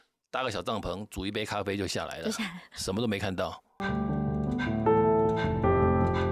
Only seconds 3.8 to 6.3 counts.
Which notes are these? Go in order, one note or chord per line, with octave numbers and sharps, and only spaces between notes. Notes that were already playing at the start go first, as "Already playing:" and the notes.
Already playing: G3 G4
D2
D3
D2
B3
A2
E3 A4
A2
E3
F1
F2 G4
F1
F3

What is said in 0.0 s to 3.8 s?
搭个小帐篷，煮一杯咖啡就下来了，什么都没看到